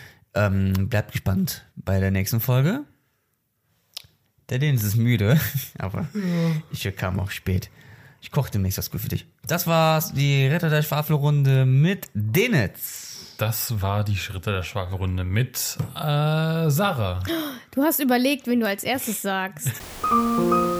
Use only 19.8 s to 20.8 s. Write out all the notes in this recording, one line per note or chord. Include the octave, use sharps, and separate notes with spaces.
D#6
A#3 D6
F3
D#6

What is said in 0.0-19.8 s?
Ähm, bleibt gespannt bei der nächsten Folge. Der Dennis ist müde, aber ich kam auch spät. Ich koche demnächst was gut für dich. Das war's, die Ritter der Schwafelrunde mit Denitz. Das war die Schritte der Schwafelrunde mit äh, Sarah. Du hast überlegt, wen du als erstes sagst.